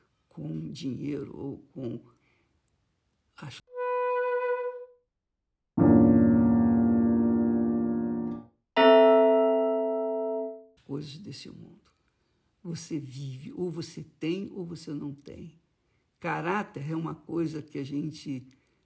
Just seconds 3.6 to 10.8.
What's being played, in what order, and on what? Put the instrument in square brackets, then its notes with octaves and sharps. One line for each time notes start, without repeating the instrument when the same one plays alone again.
[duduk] B4
[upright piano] E2 G2 A#2 C#4
[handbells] C4 A4 E5 A#5